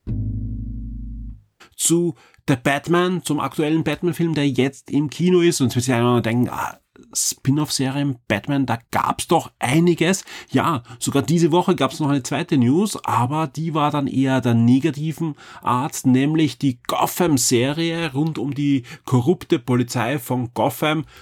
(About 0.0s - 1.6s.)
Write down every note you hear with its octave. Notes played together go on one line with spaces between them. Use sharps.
G#1 A#2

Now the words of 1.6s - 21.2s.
zu The Batman, zum aktuellen Batman-Film, der jetzt im Kino ist. Und jetzt wird sich einer denken, ah, Spin-off-Serien Batman, da gab's doch einiges. Ja, sogar diese Woche gab's noch eine zweite News, aber die war dann eher der negativen Art, nämlich die Gotham-Serie rund um die korrupte Polizei von Gotham